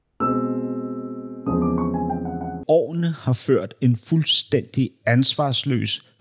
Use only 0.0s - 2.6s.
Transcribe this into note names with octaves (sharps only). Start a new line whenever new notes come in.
B2 G#3 C4 E6
E2 C#3 F3 G#3 C4 D#6
D6
C#6
G#5
G5
F#5
F#5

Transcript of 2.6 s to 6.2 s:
årene har ført en fuldstændig ansvarsløs